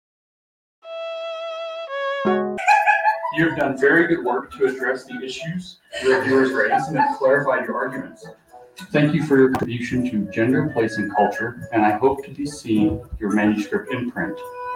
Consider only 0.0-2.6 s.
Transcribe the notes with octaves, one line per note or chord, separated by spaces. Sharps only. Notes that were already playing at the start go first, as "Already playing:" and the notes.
E5
C#5
G#3 F#4